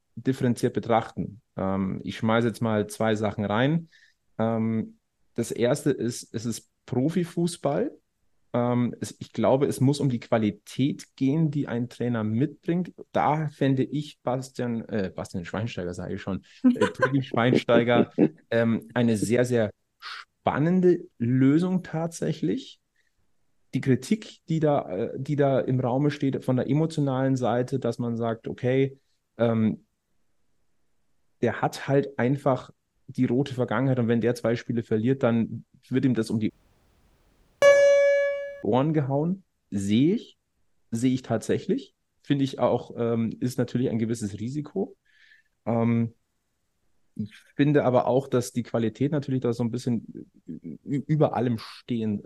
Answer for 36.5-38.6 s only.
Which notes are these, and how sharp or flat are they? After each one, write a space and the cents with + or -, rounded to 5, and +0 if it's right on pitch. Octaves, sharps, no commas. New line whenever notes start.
C#5 +30